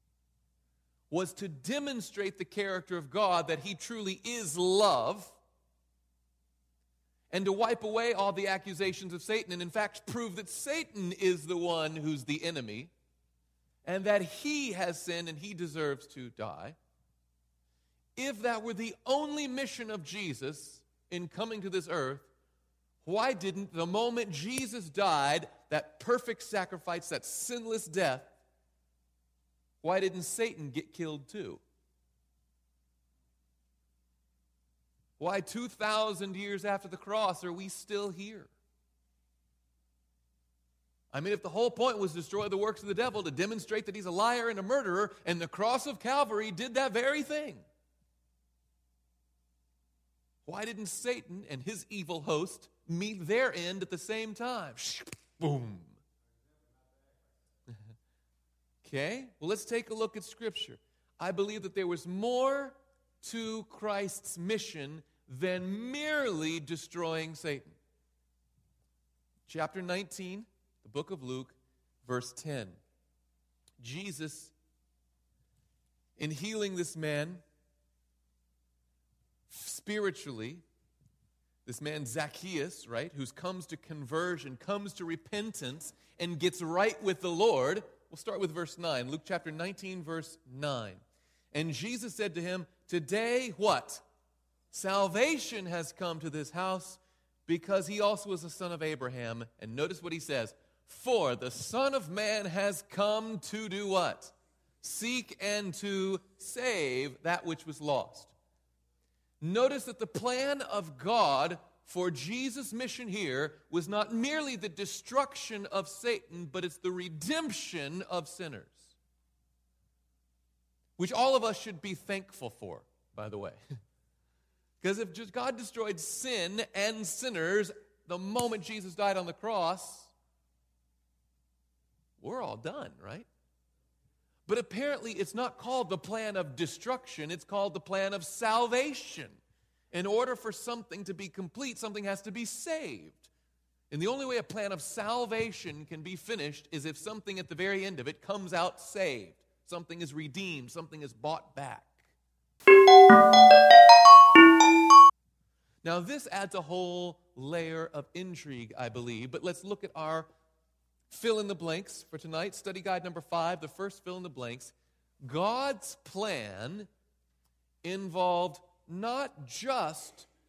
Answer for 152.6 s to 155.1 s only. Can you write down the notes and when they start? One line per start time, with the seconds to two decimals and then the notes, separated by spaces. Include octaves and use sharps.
152.68 G4
152.88 F#5
153.10 A3
153.33 F#5
153.51 D5
153.71 F5
153.89 A#5
154.05 C#6
154.35 E4
154.60 A5
154.90 C#6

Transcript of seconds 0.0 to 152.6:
was to demonstrate the character of God, that He truly is love, and to wipe away all the accusations of Satan, and in fact prove that Satan is the one who's the enemy, and that he has sinned and he deserves to die. If that were the only mission of Jesus in coming to this earth, why didn't the moment Jesus died, that perfect sacrifice, that sinless death, why didn't Satan get killed too? Why, 2,000 years after the cross, are we still here? I mean, if the whole point was to destroy the works of the devil, to demonstrate that he's a liar and a murderer, and the cross of Calvary did that very thing. Why didn't Satan and his evil host meet their end at the same time? Boom. Okay? Well, let's take a look at Scripture. I believe that there was more to Christ's mission than merely destroying Satan. Chapter 19, the book of Luke, verse 10. Jesus, in healing this man spiritually, this man Zacchaeus, right, who comes to conversion, comes to repentance, and gets right with the Lord We'll start with verse 9. Luke chapter 19, verse 9. And Jesus said to him, Today, what? Salvation has come to this house because he also is a son of Abraham. And notice what he says For the Son of Man has come to do what? Seek and to save that which was lost. Notice that the plan of God for Jesus' mission here was not merely the destruction of Satan, but it's the redemption of sinners. Which all of us should be thankful for, by the way. Because if just God destroyed sin and sinners the moment Jesus died on the cross, we're all done, right? But apparently, it's not called the plan of destruction, it's called the plan of salvation. In order for something to be complete, something has to be saved. And the only way a plan of salvation can be finished is if something at the very end of it comes out saved. Something is redeemed, something is bought back.